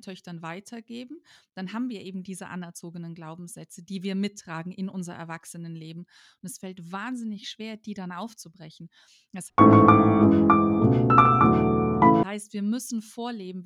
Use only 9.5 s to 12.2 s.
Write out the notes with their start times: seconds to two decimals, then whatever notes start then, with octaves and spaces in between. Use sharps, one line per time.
9.58 A1 G#2 E3 A3 C#6
9.73 C#6
9.88 D6
10.18 F#2 E3 G#3
10.50 D6
10.79 C#2 B2 A3
11.10 E6
11.18 D6
11.25 E6
11.41 E2 D3 F#3 A3 D6
12.02 C#3 E3 A3 B5